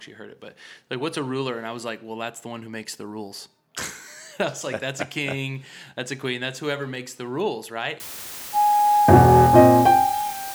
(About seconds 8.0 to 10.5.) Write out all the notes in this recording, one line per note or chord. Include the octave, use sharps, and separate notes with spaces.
G#5
E1 B2
A#2 C4 D#5
G5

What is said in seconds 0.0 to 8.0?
She heard it, but like, what's a ruler? And I was like, well, that's the one who makes the rules. I was like, that's a king, that's a queen, that's whoever makes the rules, right?